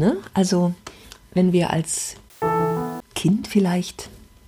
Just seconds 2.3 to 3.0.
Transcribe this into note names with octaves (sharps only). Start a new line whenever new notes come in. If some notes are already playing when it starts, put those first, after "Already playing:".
E3 A4
E3
B3